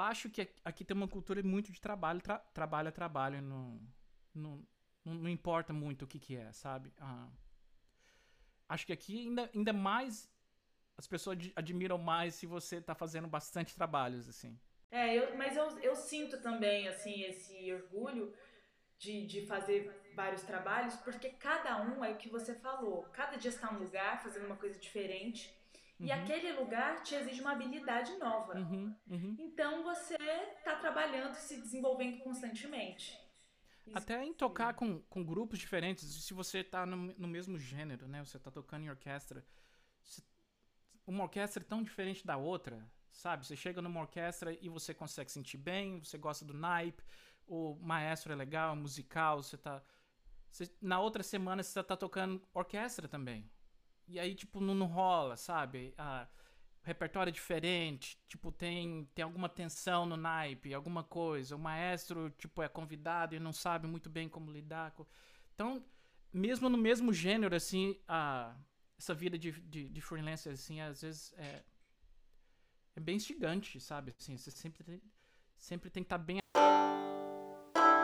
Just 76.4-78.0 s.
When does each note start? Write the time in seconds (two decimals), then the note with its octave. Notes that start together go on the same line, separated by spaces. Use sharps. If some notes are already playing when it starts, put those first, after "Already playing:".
76.55 D3 G3 D4
77.75 D3 G3 E4